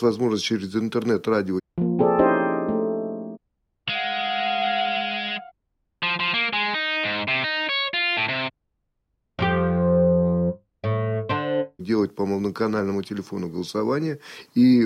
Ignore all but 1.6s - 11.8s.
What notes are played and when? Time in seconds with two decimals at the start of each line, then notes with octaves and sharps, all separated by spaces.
1.78 F3 A#3
1.99 C4 G#4 A4 D5
2.19 C#4 D#4 E4 G4 C5 D#5
2.69 A3
3.89 G#3 F5 F#5
6.03 F3
6.20 F3
6.34 A#3
6.53 G#3
6.74 D#4
7.03 G#2
7.28 C3
7.44 D#4
7.69 C#5
7.94 F4
8.17 A2
8.29 C3
9.39 F2 F3 G4
10.84 A2
11.29 D3 D4 C5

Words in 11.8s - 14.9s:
делать по многоканальному телефону голосование, и